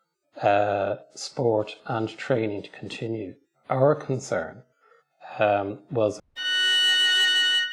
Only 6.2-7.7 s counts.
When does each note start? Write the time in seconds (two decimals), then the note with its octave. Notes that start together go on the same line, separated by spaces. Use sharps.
6.42 F#6 A#6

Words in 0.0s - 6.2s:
uh, sport and training to continue. Our concern um, was